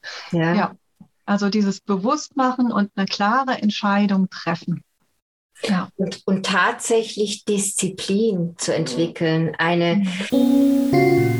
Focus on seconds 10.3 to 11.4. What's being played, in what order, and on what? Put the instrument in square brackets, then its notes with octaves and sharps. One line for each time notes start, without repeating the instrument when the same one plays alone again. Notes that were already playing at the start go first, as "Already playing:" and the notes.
[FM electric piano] B3 C#4
C#3 F4 F#4 C7
A#2